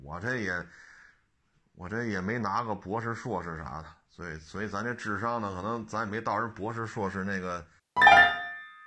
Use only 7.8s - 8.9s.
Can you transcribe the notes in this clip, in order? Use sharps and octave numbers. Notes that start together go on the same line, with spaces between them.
B5
A6
G5
F5
A6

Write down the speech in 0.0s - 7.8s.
我这也，我这也没拿个博士、硕士啥的，所以，所以咱这智商呢，可能咱也没到人博士、硕士那个